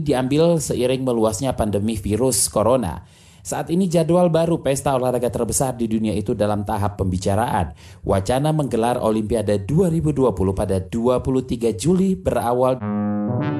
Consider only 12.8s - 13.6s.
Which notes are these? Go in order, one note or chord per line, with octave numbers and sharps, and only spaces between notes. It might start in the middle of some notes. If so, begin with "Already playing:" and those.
Already playing: G#2
B2
D3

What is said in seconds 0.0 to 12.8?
diambil seiring meluasnya pandemi virus corona. Saat ini jadwal baru pesta olahraga terbesar di dunia itu dalam tahap pembicaraan. Wacana menggelar Olimpiade 2020 pada 23 Juli berawal